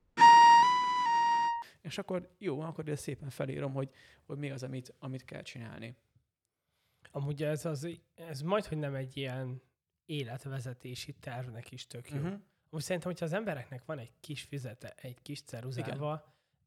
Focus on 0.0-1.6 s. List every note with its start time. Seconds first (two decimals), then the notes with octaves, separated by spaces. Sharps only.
0.19 A#5
0.62 B5
1.06 A#5